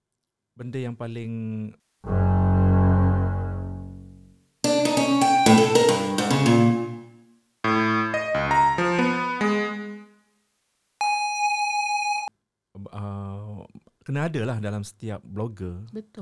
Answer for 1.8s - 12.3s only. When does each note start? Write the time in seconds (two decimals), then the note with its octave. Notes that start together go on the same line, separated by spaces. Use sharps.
2.05 F#1 F#2
4.64 D4
4.85 D#4
4.97 C#4
5.21 G5
5.46 A2
5.58 A4
5.75 A#4
5.88 G2
6.18 G#2
6.30 C#3
6.46 A#2
7.64 A2
8.14 D#5
8.34 C#2
8.51 A#5
8.78 F3
8.99 B3
9.41 G#3
11.01 G#5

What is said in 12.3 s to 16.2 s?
uh, kena ada lah dalam setiap blogger Betul.